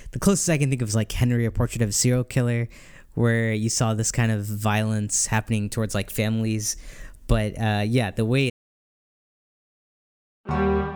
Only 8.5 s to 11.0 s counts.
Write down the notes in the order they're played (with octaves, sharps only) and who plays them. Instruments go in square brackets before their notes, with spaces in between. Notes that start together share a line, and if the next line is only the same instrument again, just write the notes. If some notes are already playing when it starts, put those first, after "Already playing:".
[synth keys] D#2 F#4 [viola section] G3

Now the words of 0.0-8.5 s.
the closest I can think of is like Henry, a Portrait of a Serial Killer, where you saw this kind of violence happening towards like families. But uh, yeah, the way